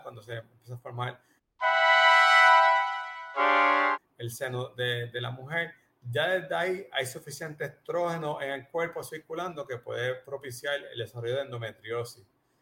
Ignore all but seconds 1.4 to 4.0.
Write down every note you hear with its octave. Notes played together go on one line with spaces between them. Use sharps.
E5 F#5 G5 B5
D4 G4 G#4 C#5 F5 C6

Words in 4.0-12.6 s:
el seno de, de, la mujer. Ya desde ahí hay suficiente estrógeno en el cuerpo circulando que puede propiciar el desarrollo de endometriosis.